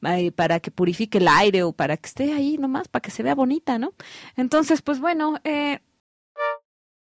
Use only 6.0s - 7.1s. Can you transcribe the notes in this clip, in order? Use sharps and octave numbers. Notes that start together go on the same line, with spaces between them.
A#4 D5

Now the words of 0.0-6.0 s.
Para que purifique el aire o para que esté ahí nomás, para que se vea bonita, ¿no? Entonces, pues bueno, eh,